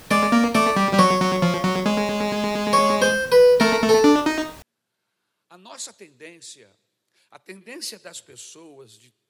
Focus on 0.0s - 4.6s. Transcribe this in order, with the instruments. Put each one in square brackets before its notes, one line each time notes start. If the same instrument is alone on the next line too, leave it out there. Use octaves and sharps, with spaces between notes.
[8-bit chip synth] G#3 [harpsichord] D5
[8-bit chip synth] A#3
[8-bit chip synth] A3 [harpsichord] D5
[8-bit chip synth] G3
G3
[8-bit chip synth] F#3 [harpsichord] C#5
[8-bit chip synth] F#3
F3
F#3
G#3
[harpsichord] C#5
C5
B4
[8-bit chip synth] A3 [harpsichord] A#4
[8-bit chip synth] A3
[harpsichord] A4
[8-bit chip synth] D4
D#4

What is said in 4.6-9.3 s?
A nossa tendência, a tendência das pessoas, de,